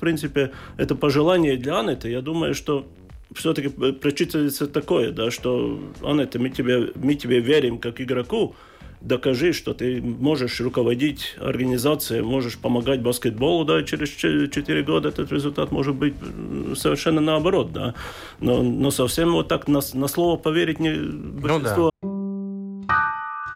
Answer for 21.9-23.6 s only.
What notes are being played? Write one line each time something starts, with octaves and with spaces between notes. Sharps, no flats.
G3
A5 D6 D#6 F#6 G6 A#6